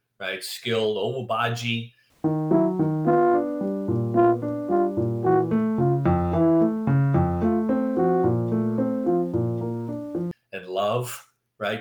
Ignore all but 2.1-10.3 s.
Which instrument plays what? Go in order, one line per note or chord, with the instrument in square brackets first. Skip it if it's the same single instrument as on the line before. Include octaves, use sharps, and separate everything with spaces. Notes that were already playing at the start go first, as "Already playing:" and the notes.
[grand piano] D#3
[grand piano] F#3 [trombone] E4
[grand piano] D#3
[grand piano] B3 [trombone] F4
[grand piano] D4
G3
A#2
[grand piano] B3 [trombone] F4
[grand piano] D4
[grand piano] G3 [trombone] F4
[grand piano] A#2
[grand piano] E3 [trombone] F#4
[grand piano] A3
[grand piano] C#3 [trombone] F4
[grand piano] F2
[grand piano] E3 [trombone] E4
[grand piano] A3
C#3
F2
[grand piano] A3 [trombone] F4
[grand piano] C4
[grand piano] F3 [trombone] F#4
[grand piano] A#2
A3
C4
[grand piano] F3 [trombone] F4
[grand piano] A#2
A#3
D4
F3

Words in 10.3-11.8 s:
and Love, right?